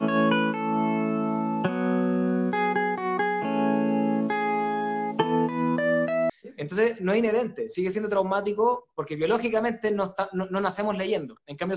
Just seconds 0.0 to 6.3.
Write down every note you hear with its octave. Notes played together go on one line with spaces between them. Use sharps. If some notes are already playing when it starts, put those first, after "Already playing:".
Already playing: E3 A3 C#4
C#5
B4
A4
F#3 B3
G#4
G#4
F#4
G#4
E3 A3 C#4
G#4
E3 B3 A4
B4
D5
E5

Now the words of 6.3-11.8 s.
Entonces, no es inherente, sigue siendo traumático porque biológicamente no, no, nacemos leyendo, en cambio